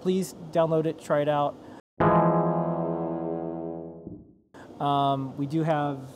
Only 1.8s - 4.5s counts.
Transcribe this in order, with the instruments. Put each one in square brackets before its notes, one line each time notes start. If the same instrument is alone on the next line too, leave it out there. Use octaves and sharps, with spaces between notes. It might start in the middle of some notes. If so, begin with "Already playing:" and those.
[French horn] E2 [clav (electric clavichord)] E3 F3 G#3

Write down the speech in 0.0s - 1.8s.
Please download it, try it out.